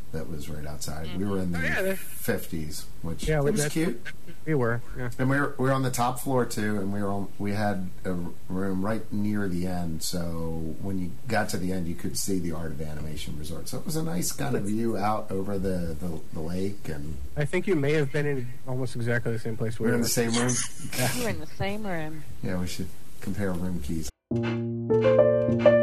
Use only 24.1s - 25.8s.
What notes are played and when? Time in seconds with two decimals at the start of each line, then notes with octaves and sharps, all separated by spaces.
24.31 A#2
24.89 A#2 A4
25.04 C5
25.19 D5
25.48 A#2
25.66 D5